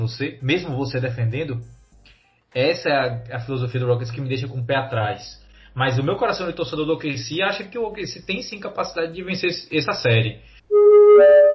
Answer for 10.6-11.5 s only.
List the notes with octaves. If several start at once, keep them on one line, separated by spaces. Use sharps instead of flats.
G#4
G#4
D5